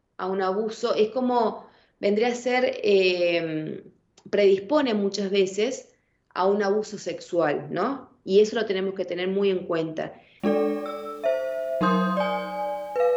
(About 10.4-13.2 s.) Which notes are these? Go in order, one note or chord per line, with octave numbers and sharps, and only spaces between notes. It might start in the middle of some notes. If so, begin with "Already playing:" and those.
G#3 D4 A4 D5
E6
C5 E5
F#3 D#4 A#4 C6 D#6 G6
D5 G#5
B4 F5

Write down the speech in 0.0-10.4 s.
a un abuso, es como vendría a ser, eh, predispone muchas veces a un abuso sexual, ¿no? Y eso lo tenemos que tener muy en cuenta